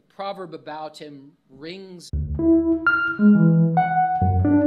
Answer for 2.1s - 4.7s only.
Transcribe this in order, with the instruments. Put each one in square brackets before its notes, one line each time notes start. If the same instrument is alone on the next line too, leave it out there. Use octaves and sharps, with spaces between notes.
[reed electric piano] D2
E4
F6
G#3
E3
F#5
F#2
D4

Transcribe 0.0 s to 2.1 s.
proverb about him rings